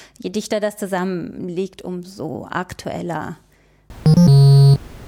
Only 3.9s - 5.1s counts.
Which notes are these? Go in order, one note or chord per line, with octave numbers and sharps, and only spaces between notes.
D#3
F3
C#3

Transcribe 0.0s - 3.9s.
je dichter das zusammenliegt, umso aktueller